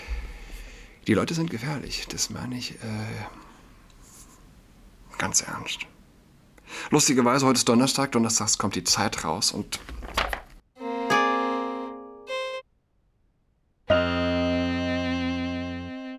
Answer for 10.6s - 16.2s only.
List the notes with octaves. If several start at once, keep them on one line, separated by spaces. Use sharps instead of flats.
A#3 C4
G#4 D5
C5
F2 C4 D#5 F7